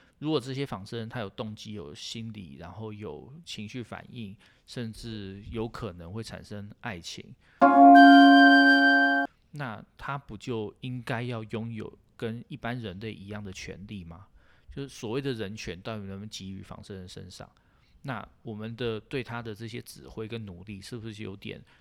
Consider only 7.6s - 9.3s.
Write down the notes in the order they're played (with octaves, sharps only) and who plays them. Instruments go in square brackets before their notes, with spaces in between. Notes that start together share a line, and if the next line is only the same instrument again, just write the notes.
[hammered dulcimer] C#4 F4
[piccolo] G6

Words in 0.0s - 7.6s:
如果这些仿生人他有动机、有心理，然后有情绪反应，甚至有可能会产生爱情，